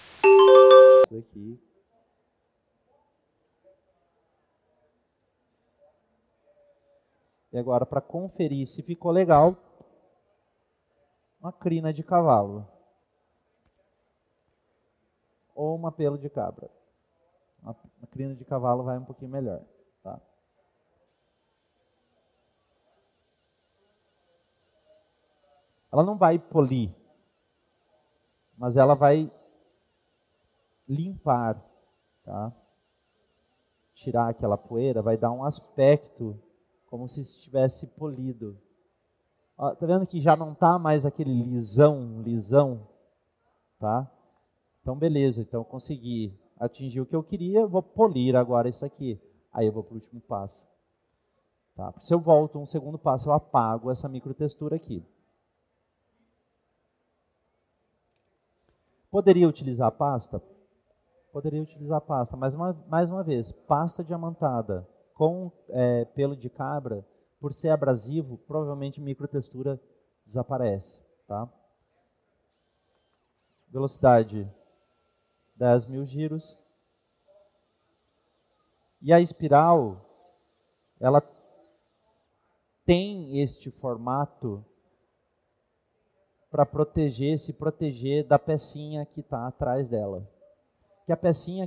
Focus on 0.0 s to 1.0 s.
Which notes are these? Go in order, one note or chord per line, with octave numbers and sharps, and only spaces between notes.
G4 A5
C6
C5
D6
C5 D6